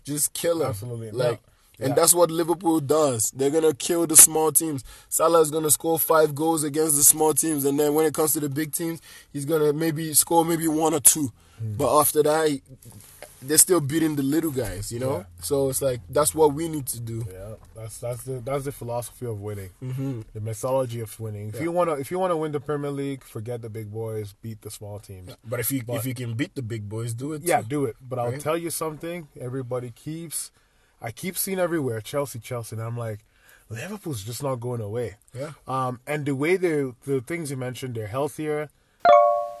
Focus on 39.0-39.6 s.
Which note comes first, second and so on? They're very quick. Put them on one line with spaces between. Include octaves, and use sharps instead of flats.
F5 D5 C#6